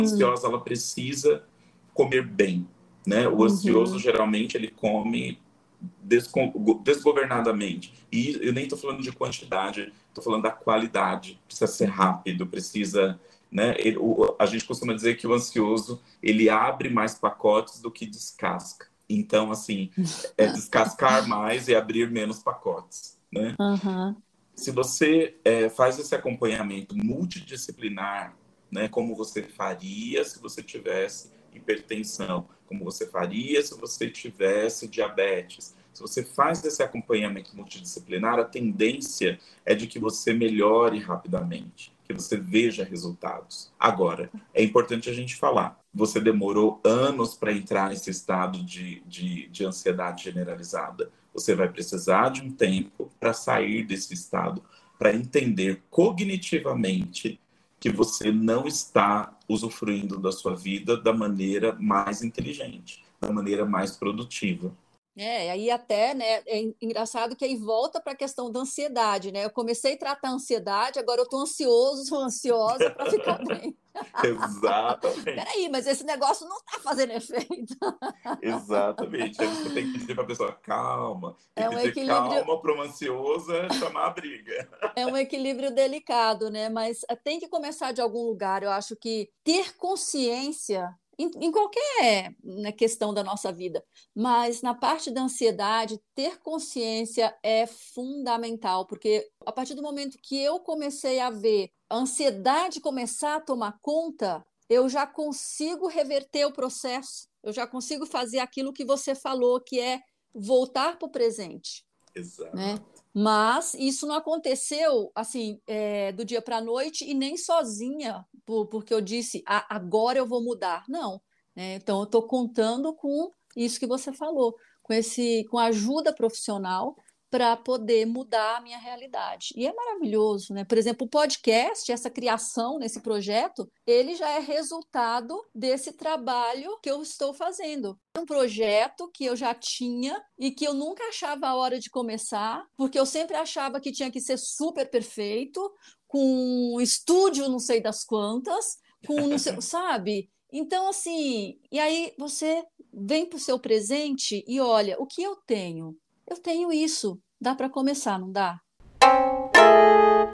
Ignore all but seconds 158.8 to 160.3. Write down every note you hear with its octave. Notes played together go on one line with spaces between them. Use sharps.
C4 C#4
A3 F4 G#4 A#4 D#5 E5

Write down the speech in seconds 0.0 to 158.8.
hum. ansiosa ela precisa comer bem, né? O ansioso uhum. geralmente ele come desgovernadamente. E eu nem estou falando de quantidade, estou falando da qualidade. Precisa ser rápido, precisa. Né? Ele, o, a gente costuma dizer que o ansioso ele abre mais pacotes do que descasca. Então, assim, é descascar mais e abrir menos pacotes. Né? Uhum. Se você é, faz esse acompanhamento multidisciplinar, né, como você faria se você tivesse hipertensão, como você faria se você tivesse diabetes. Se você faz esse acompanhamento multidisciplinar, a tendência é de que você melhore rapidamente, que você veja resultados. Agora, é importante a gente falar: você demorou anos para entrar nesse estado de, de, de ansiedade generalizada. Você vai precisar de um tempo para sair desse estado, para entender cognitivamente que você não está usufruindo da sua vida da maneira mais inteligente, da maneira mais produtiva. É, aí até, né, é engraçado que aí volta para a questão da ansiedade, né? Eu comecei a tratar a ansiedade, agora eu estou ansioso, ansiosa para ficar bem. Exatamente. Peraí, mas esse negócio não está fazendo efeito. Exatamente. Aí você tem que dizer para a pessoa, calma. Tem é um que equilíbrio... calma para uma ansiosa chamar a briga. É um equilíbrio delicado, né? Mas eh, tem que começar de algum lugar. Eu acho que ter consciência em, em qualquer né, questão da nossa vida, mas na parte da ansiedade, ter consciência é fundamental, porque a partir do momento que eu comecei a ver a ansiedade começar a tomar conta, eu já consigo reverter o processo, eu já consigo fazer aquilo que você falou, que é voltar para o presente. Exato. Né? Mas isso não aconteceu assim é, do dia para a noite e nem sozinha, por, porque eu disse ah, agora eu vou mudar. Não. Né? Então eu estou contando com isso que você falou, com esse, com ajuda profissional para poder mudar a minha realidade. E é maravilhoso, né? Por exemplo, o podcast, essa criação nesse projeto, ele já é resultado desse trabalho que eu estou fazendo. Um projeto que eu já tinha e que eu nunca achava a hora de começar, porque eu sempre achava que tinha que ser super perfeito, com um estúdio não sei das quantas, com não sei, sabe? Então, assim, e aí você vem para o seu presente e olha, o que eu tenho? Eu tenho isso, dá para começar, não dá?